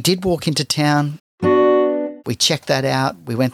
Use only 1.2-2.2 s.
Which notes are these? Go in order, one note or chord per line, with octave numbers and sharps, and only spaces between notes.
B3 D4 F#4